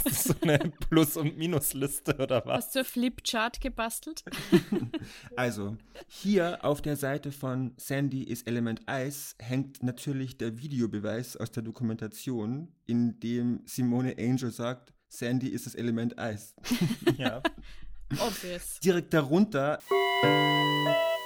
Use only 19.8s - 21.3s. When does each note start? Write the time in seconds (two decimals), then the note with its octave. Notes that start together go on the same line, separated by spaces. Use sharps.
19.91 G4 F5 B5
20.23 D3 B4 D5
20.86 D#5 E5